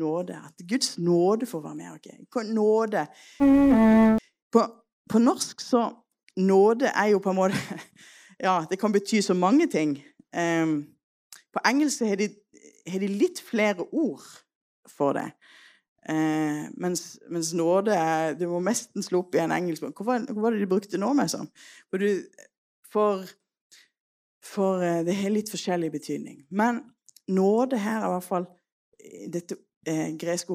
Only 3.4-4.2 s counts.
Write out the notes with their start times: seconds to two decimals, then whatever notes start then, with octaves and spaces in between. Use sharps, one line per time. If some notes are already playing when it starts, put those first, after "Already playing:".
Already playing: C#4
3.73 A3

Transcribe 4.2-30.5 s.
på, på, norsk så Nåde er jo på en måte Ja, det kan bety så mange ting. Eh, På engelsk har de, de litt flere ord for det. Eh, mens, mens nåde er Du må nesten slå opp i en engelsk Hva var det de brukte nå sånn? For, du, for, for eh, det har litt forskjellig betydning. Men nåde her er i hvert fall dette eh, greske